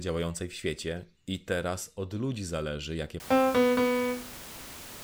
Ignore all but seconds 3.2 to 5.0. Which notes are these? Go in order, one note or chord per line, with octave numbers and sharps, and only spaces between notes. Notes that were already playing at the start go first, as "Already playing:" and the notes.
C4
B3
B3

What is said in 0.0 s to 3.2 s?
działającej w świecie i teraz od ludzi zależy, jakie